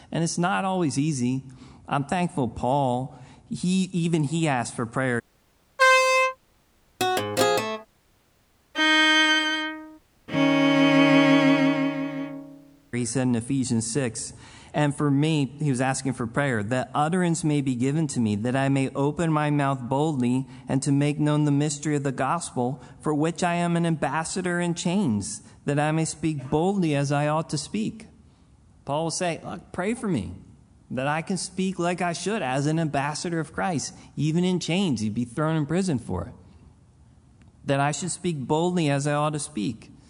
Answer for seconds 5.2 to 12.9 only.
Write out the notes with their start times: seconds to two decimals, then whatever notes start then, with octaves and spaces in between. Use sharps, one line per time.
5.81 C5
7.01 F#4
7.17 G#2
7.37 F3 G4 G#4
7.57 A3
8.77 D#4 G6
10.30 D#3 C#4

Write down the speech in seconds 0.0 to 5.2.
And it's not always easy. I'm thankful Paul, he even he asked for prayer.